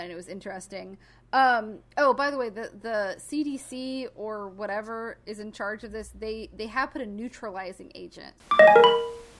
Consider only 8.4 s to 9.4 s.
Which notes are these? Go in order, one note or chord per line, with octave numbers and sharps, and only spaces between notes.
D6
D#5
G#5
A#4
B5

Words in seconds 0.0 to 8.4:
And it was interesting. Um, oh, by the way, the the CDC or whatever is in charge of this. They they have put a neutralizing agent.